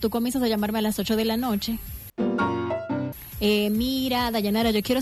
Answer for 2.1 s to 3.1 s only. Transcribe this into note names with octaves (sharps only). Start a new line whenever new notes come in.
G3 A#3 B3 F4
F#2 A#2 F4 A#5 C#6 F6
E5
G2 C3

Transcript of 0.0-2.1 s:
tú comienzas a llamarme a las 8 de la noche.